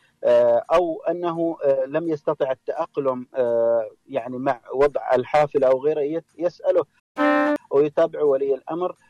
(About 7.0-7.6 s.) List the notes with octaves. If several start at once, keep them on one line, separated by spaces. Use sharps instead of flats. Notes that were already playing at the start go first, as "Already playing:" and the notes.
C4 D4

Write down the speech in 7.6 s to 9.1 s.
أو يتابع ولي الأمر